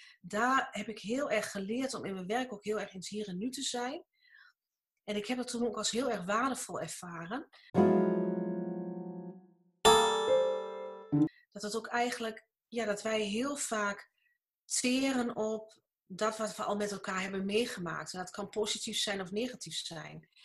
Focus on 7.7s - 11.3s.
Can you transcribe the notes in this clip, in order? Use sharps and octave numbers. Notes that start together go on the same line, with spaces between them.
F3 F#3 G#3 B3 E4 F4
G3 A#3 G#4 A4
C5
D3 D#3